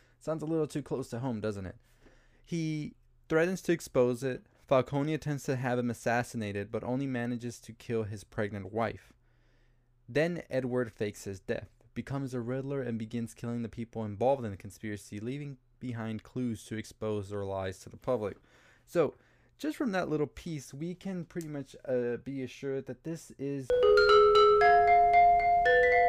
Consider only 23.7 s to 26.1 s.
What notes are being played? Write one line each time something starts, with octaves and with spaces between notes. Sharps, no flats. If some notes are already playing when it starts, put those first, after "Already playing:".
Already playing: B4
G#4
F6
G#4 E6
G#4 E6
F5 G#6
F5
F5
F5
B4 A6
B6
F5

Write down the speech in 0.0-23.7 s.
Sounds a little too close to home, doesn't it? He threatens to expose it. Falcone attempts to have him assassinated, but only manages to kill his pregnant wife. Then Edward fakes his death, becomes a Riddler, and begins killing the people involved in the conspiracy, leaving behind clues to expose their lies to the public. So, just from that little piece, we can pretty much uh, be assured that this is